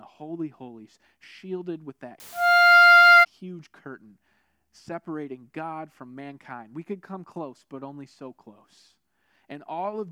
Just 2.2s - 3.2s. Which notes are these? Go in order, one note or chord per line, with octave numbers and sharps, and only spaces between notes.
F5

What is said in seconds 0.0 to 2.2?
Holy Holies, shielded with that